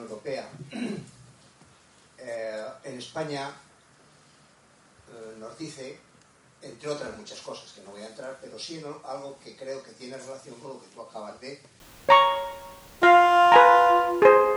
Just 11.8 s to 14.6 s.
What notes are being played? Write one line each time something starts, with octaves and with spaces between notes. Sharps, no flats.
C#5 A#5 C#6
F4 F5
B4 G#5 A#5
G#4 C5